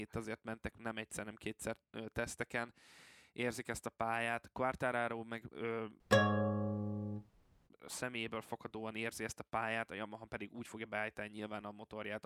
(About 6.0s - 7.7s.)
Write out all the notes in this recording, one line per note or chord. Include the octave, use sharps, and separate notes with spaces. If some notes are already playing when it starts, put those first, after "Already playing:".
G#2 C#5